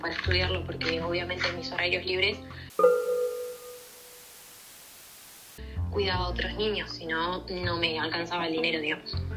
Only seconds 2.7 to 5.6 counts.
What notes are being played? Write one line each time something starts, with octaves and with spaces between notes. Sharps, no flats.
A4 B4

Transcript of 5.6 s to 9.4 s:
cuidaba a otros niños, si no, no me alcanzaba el dinero, digamos.